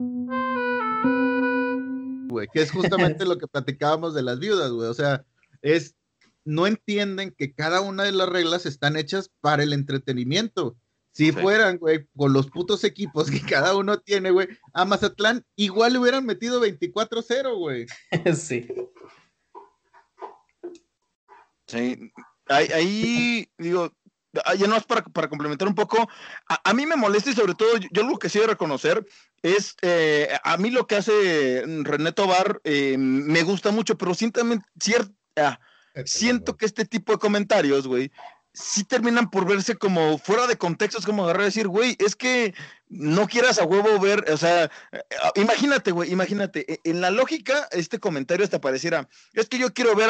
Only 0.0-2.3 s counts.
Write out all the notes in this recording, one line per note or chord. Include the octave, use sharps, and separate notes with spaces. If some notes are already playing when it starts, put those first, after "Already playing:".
Already playing: B3
C5
B4
A4
C4 B4
B4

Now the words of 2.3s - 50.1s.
güey, que es justamente lo que platicábamos de las viudas, güey, o sea, es, no entienden que cada una de las reglas están hechas para el entretenimiento. Si fueran, güey, con los putos equipos que cada uno tiene, güey, a Mazatlán igual le hubieran metido 24-0, güey. Sí. Sí. Ahí, digo, ya no es para, para complementar un poco, a, mí me molesta y sobre todo yo, lo que sí de reconocer es, eh, a mí lo que hace René Tobar eh, me gusta mucho, pero siento, cierta, siento que este tipo de comentarios, güey, sí terminan por verse como fuera de contexto, es como agarrar y decir, güey, es que no quieras a huevo ver, o sea, eh, imagínate, güey, imagínate, e, en la lógica, este comentario hasta pareciera, es que yo quiero ver